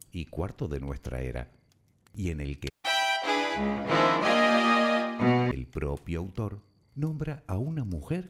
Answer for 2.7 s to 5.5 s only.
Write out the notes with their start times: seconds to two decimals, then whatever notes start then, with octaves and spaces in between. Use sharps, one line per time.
2.84 E5 G5 B5
3.25 D4 E4 G#4 B4
3.55 C#2
3.86 D#3 F3 G#3 C4 D4 E4
4.22 A#3 F4 G4 D5 D#5 G#5
5.20 B2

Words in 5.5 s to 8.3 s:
el propio autor nombra a una mujer